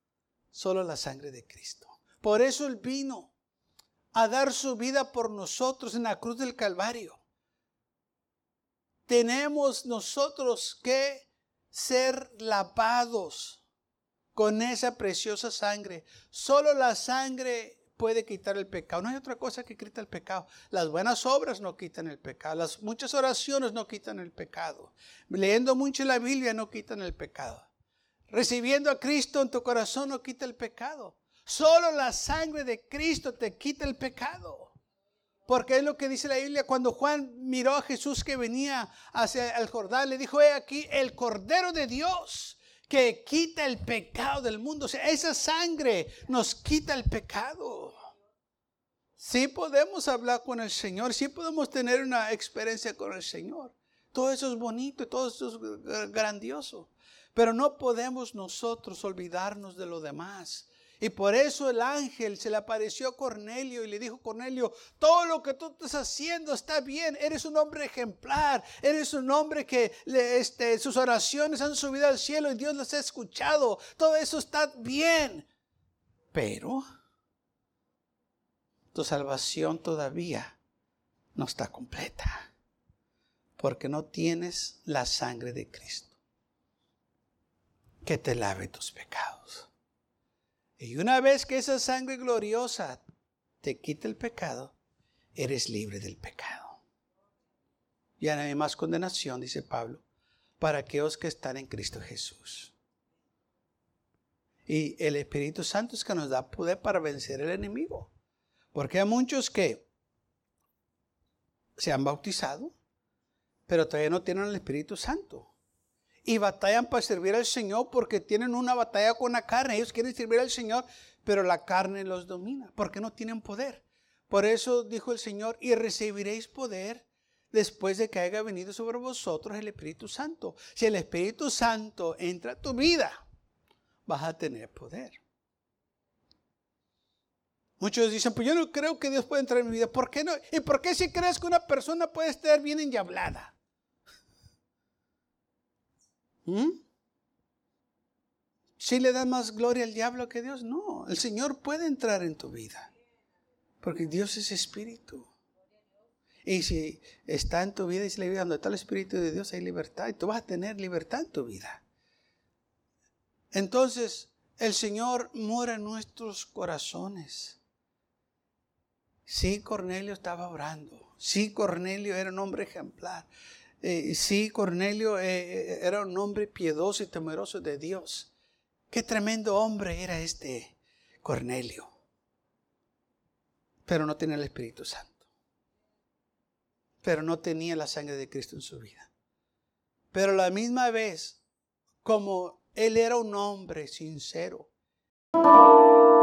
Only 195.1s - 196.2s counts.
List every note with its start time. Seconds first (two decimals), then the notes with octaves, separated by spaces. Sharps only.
195.34 E4
195.44 D4
195.54 A#3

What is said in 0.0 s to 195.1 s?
solo la sangre de Cristo. Por eso Él vino a dar su vida por nosotros en la cruz del Calvario. Tenemos nosotros que ser lavados con esa preciosa sangre. Solo la sangre puede quitar el pecado. No hay otra cosa que quita el pecado. Las buenas obras no quitan el pecado. Las muchas oraciones no quitan el pecado. Leyendo mucho la Biblia no quitan el pecado. Recibiendo a Cristo en tu corazón no quita el pecado. Solo la sangre de Cristo te quita el pecado. Porque es lo que dice la Biblia cuando Juan miró a Jesús que venía hacia el Jordán, le dijo, he aquí el Cordero de Dios que quita el pecado del mundo. O sea, esa sangre nos quita el pecado. Sí podemos hablar con el Señor, sí podemos tener una experiencia con el Señor. Todo eso es bonito, todo eso es grandioso. Pero no podemos nosotros olvidarnos de lo demás. Y por eso el ángel se le apareció a Cornelio y le dijo, Cornelio, todo lo que tú estás haciendo está bien, eres un hombre ejemplar, eres un hombre que este, sus oraciones han subido al cielo y Dios las ha escuchado, todo eso está bien. Pero tu salvación todavía no está completa, porque no tienes la sangre de Cristo que te lave tus pecados. Y una vez que esa sangre gloriosa te quita el pecado, eres libre del pecado. Ya no hay más condenación, dice Pablo, para aquellos que están en Cristo Jesús. Y el Espíritu Santo es que nos da poder para vencer el enemigo. Porque hay muchos que se han bautizado, pero todavía no tienen el Espíritu Santo y batallan para servir al Señor porque tienen una batalla con la carne. Ellos quieren servir al Señor, pero la carne los domina porque no tienen poder. Por eso dijo el Señor, y recibiréis poder después de que haya venido sobre vosotros el Espíritu Santo. Si el Espíritu Santo entra a tu vida, vas a tener poder. Muchos dicen, pues yo no creo que Dios pueda entrar en mi vida. ¿Por qué no? ¿Y por qué si crees que una persona puede estar bien enyablada? ¿Mm? Si le da más gloria al diablo que Dios, no. El Señor puede entrar en tu vida. Porque Dios es espíritu. Y si está en tu vida, dice la vida, donde está el Espíritu de Dios hay libertad. Y tú vas a tener libertad en tu vida. Entonces, el Señor mora en nuestros corazones. Sí, Cornelio estaba orando. Sí, Cornelio era un hombre ejemplar. Eh, sí, Cornelio eh, eh, era un hombre piedoso y temeroso de Dios. Qué tremendo hombre era este Cornelio. Pero no tenía el Espíritu Santo. Pero no tenía la sangre de Cristo en su vida. Pero la misma vez, como él era un hombre sincero